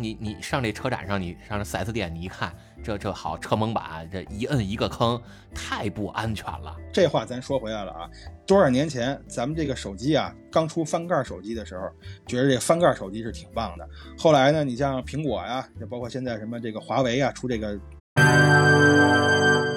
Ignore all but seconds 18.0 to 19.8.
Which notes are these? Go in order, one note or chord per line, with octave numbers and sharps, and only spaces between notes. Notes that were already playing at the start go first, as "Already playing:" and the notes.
G2 B2 D3 G6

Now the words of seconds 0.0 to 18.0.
你你上这车展上，你上这四 S 店，你一看，这这好车蒙板，这一摁一个坑，太不安全了。这话咱说回来了啊，多少年前咱们这个手机啊刚出翻盖手机的时候，觉得这翻盖手机是挺棒的。后来呢，你像苹果呀，就包括现在什么这个华为啊，出这个。